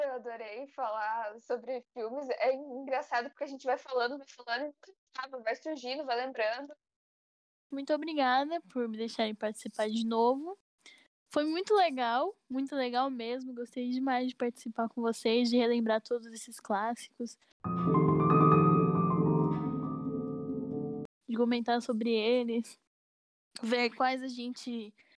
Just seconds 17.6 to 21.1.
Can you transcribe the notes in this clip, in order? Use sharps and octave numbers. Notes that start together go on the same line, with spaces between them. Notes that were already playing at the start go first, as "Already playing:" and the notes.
F2 D#6
D6
C3 D#3 A3
C6
F2 C6
D6
C3 D#3 A3 D#6
D6
F2 D#6
C3 D#3 A3
F2 D6
C6
C3 D#3 A3
A#5
D3 A#5
A3 C4
D3 D6
A3 C4
D3
A3 C4
D3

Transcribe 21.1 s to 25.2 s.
de comentar sobre eles, ver quais a gente